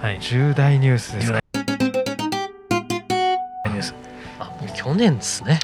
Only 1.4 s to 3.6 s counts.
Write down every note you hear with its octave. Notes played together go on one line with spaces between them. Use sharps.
C#4
C#4
C4
C4
C#4
D#4
G4
F4
F4
F#4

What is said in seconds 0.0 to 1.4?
重大ニュースですか。